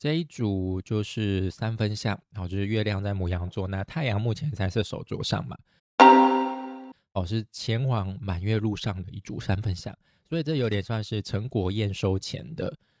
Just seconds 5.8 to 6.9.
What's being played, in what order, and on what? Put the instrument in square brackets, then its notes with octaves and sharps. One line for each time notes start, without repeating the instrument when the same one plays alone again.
[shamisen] C4 G4 A#5